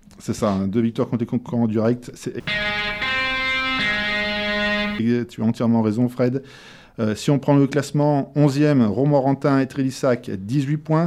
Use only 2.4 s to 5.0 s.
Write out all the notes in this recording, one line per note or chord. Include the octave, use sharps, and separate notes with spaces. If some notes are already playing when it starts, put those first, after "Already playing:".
G#3
C4
G#3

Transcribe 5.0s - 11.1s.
Tu as entièrement raison, Fred. Euh, si on prend le classement, 11e, Romorantin et Trélissac, 18 points.